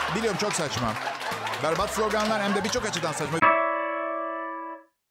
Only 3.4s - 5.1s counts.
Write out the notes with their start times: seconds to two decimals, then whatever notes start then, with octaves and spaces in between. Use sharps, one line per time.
3.42 E4 C#5 D5 E5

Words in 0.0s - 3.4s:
Biliyorum çok saçma. Berbat sloganlar hem de birçok açıdan saçma.